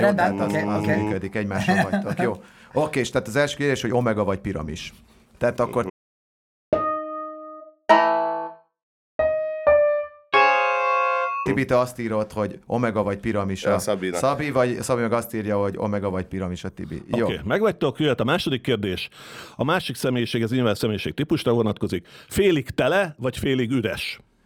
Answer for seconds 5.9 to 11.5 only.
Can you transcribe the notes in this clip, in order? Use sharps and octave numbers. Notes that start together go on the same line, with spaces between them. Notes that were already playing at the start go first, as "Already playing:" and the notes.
D#5
E3 A3 E4 A#5
D#5
D5
G#4 C5 C#5 F5 C#6 E7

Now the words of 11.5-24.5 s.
Tibi, te azt írod, hogy omega vagy piramis a Szabinak. Szabi, vagy Szabi meg azt írja, hogy omega vagy piramis a Tibi. Jó. Oké, okay, megvagytok, jöhet a második kérdés. A másik személyiség, ez nyilván személyiség típusra vonatkozik. Félig tele, vagy félig üres?